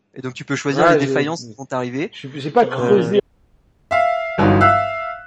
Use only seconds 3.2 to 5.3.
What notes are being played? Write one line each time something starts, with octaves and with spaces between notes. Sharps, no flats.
E5 F5
G1 G2 E3 F#3 D#4 F4
E5 F5 E6 F#6